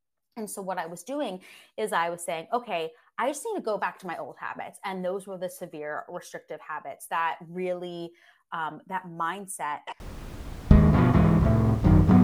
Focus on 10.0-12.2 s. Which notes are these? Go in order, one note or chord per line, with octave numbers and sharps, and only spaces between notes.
A#1 D#2 D#3 G#3
G2 B2 E3 F3
C2 G#2 E3
C2 A2
G#1 F#2 D#3
G#2 F#3 G#3 B3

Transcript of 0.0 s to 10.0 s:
And so what I was doing is I was saying, okay, I just need to go back to my old habits. And those were the severe restrictive habits that really, um, that mindset